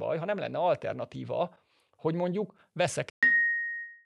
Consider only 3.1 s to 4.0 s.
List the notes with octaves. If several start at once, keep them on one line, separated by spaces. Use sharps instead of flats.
A#6